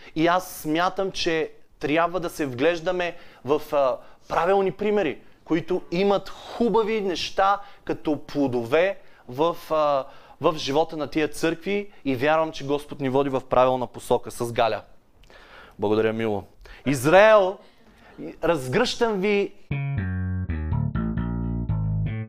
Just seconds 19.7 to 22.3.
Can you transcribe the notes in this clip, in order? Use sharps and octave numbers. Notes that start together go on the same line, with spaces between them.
C#3
F#2
D#2
D1
A1
A#1
G#1
A2